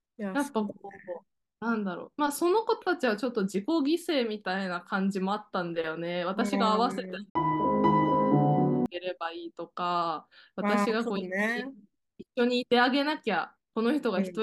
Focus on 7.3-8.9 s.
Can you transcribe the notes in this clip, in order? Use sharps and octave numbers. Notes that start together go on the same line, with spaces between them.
D#3 B5
G#3 C4
D#3 B5
G#3 C4
D3
F#3 B3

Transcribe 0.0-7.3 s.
いや、やっぱこう、なんだろう。まあその子たちはちょっと自己犠牲みたいな感じもあったんだよね。だ。私が合わせてあうん。